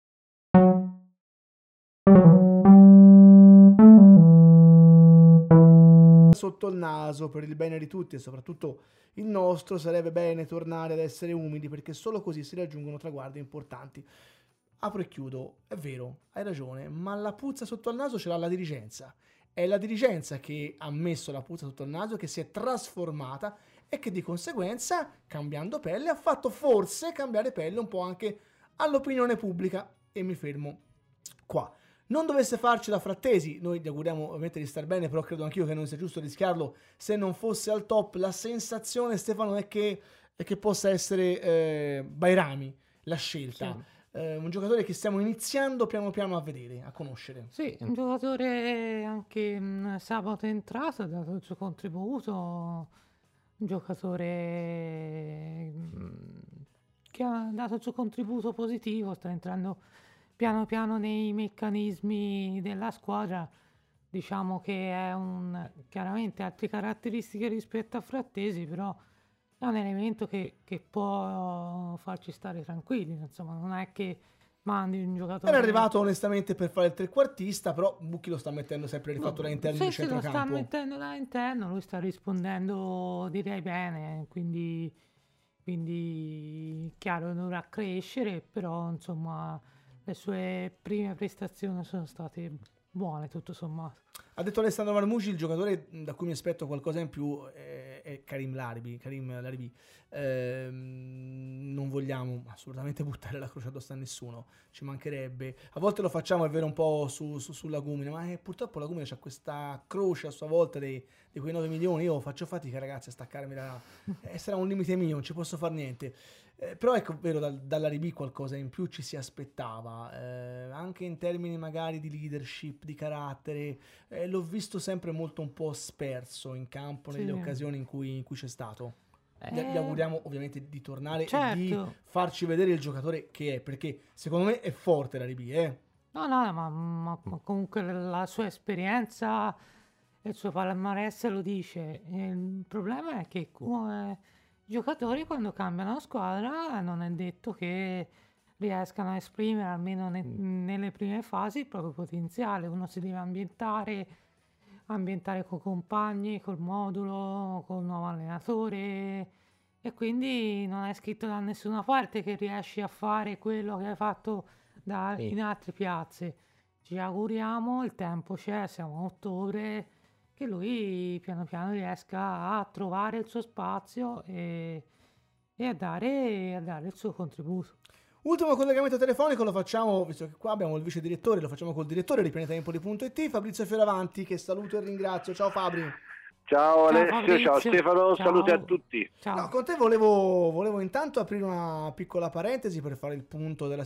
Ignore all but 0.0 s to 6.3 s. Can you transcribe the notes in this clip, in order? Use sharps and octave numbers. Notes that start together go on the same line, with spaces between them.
F#3
G3
F#3
E3
F#3
G3
A3
G3
E3
E3